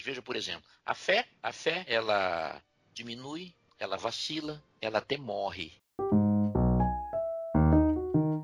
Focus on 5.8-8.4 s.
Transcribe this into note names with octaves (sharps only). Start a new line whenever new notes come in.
G4
G#2
B1
G#5
E5
D#2
D#4
F#4
D#3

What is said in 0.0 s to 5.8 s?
Veja, por exemplo, a fé, a fé, ela diminui, ela vacila, ela até morre.